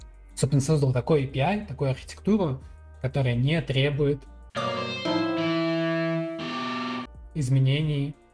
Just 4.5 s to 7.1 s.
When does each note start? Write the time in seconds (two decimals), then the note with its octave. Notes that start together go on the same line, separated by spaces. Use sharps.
4.56 G2 B2 F#3 G3 A#3 C#5 D6
4.77 C5
5.05 A2 F3 D#4 E4
5.37 E3 E5
6.39 B2 G4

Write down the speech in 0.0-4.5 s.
собственно, создал такой API, такую архитектуру, которая не требует